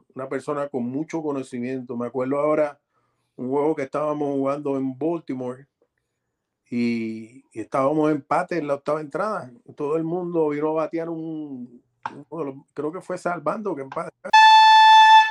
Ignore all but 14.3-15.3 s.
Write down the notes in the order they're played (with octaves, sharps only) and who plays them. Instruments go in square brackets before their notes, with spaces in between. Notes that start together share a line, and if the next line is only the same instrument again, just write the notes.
[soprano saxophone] A5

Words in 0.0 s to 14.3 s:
Una persona con mucho conocimiento. Me acuerdo ahora un juego que estábamos jugando en Baltimore y, estábamos en empate en la octava entrada. Todo el mundo vino a batear un, creo que fue Salvando, que empate